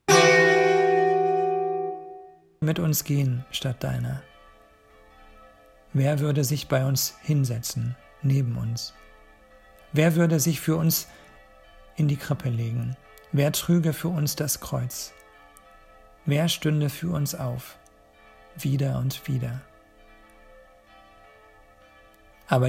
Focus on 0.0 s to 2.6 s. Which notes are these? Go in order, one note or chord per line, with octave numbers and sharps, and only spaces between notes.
E3 F#4 G4